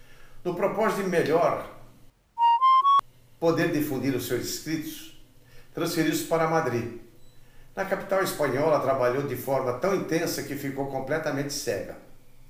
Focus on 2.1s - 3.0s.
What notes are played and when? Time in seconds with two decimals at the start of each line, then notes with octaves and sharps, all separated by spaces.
2.39 A#5
2.60 C6
2.83 C#6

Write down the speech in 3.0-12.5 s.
poder difundir os seus escritos, transferiu-se para Madrid. Na capital espanhola, trabalhou de forma tão intensa que ficou completamente cega.